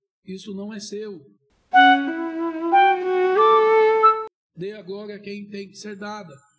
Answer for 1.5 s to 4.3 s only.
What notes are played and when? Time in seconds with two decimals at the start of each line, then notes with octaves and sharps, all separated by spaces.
1.74 C#4 F#5
2.07 E4
2.72 F#4 G5
3.06 F#4
3.38 A4 D6
4.03 E6